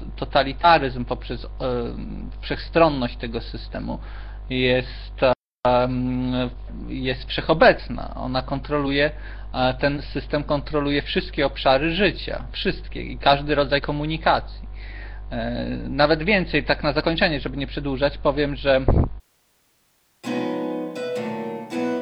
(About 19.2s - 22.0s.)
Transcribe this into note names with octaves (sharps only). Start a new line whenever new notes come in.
F3 G#3 B3 C#4 D#4
B4 D#5 E5
A#2 D#3 F#3 A3 A#3
G#2 F#3 B3 E4 F#4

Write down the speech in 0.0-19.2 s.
totalitaryzm poprzez wszechstronność tego systemu jest, jest wszechobecna. Ona kontroluje, e, ten system kontroluje wszystkie obszary życia, wszystkie i każdy rodzaj komunikacji. E, Nawet więcej, tak na zakończenie, żeby nie przedłużać, powiem, że